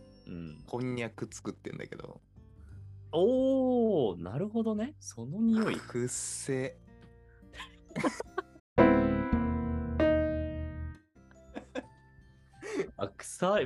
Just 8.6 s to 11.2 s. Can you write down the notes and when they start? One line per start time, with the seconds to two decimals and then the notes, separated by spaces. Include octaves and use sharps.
8.78 D1 G#3 B3 C4 E4
9.32 E1 D#2 A#3
10.00 D#4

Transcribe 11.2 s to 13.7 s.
あ、臭い。